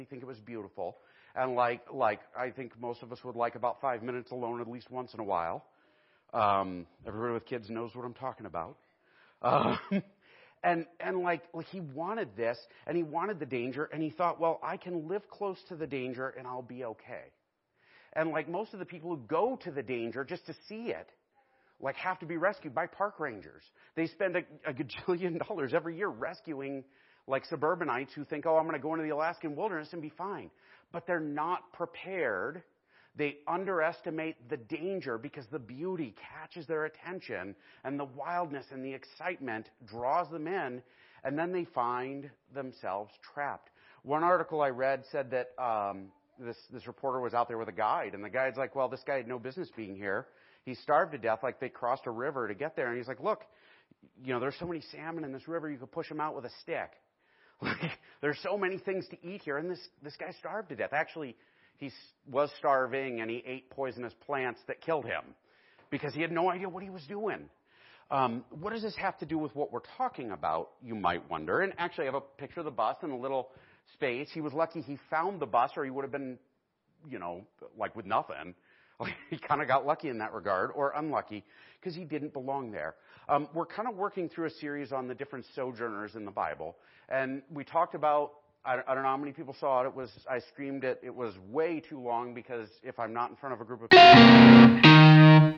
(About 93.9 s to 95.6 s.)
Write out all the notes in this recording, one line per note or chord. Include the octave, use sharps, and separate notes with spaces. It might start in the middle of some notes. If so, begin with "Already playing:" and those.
F#4 F5
C3 A#3
D#3